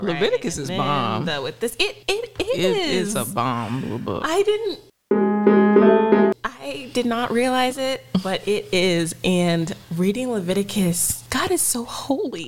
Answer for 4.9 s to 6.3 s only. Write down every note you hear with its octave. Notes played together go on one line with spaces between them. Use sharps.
G#3
G#3
G#3
A3
G#3